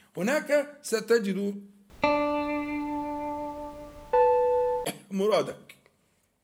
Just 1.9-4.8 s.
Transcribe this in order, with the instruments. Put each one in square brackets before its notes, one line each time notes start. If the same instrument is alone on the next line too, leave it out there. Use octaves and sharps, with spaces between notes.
[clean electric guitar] D4
[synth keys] B4 A5